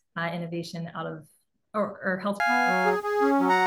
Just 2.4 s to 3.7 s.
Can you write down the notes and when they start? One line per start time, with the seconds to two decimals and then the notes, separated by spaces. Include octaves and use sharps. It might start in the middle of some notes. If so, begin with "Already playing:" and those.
Already playing: F5 G#5
2.49 B3
2.67 F#3
2.86 G#4
3.03 G#4
3.22 C#4
3.40 F#3
3.49 F#5 A#5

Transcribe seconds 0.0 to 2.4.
uh, innovation out of or, or health